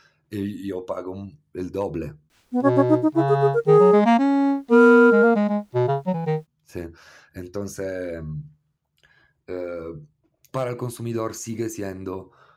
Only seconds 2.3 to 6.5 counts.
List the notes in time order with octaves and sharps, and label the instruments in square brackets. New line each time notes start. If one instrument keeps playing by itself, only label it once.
[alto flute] B3
[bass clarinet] B2 [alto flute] C#4
[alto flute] C#4
D#4
D#4
[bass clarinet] C#3 [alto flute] E4
[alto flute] G#4
G#4
A#4
[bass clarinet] D#3 [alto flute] G#4
[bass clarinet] F#3
G#3
A#3
C#4
[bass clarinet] B3 [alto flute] A#4
[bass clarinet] G#3
A#3
G#3
G#3
B2
C#3
F#3
E3
D#3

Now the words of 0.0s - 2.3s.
y yo pago el doble.